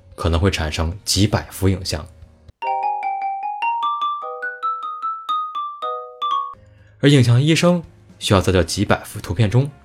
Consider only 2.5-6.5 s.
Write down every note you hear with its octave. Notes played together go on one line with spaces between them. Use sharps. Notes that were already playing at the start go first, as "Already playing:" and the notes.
G4 C5 D#5 G5 A#5
G#5
G5
G5
G#5
A#5
D6
D6
B4 D#5 G5 D#6
F#6
E6
D#6
E6
D#6
D6
B4 D#5 F#5 D#6
D6
C#6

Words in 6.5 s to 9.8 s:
而影像医生需要在这几百幅图片中